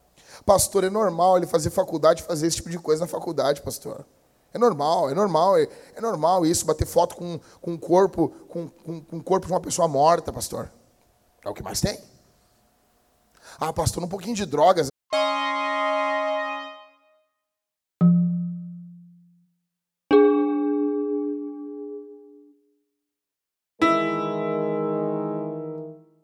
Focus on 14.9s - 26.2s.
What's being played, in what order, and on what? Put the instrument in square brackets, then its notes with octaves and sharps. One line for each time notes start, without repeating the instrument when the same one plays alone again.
[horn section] C#4 C6 [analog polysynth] D#5
[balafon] F3
[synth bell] D4 G#4
[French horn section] D#3 E3 A#4 [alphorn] G#3 [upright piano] E4